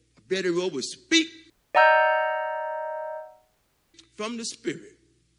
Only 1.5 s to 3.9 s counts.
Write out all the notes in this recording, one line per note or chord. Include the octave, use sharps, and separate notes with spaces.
D5 D#5 F#5 A#5 E6 G6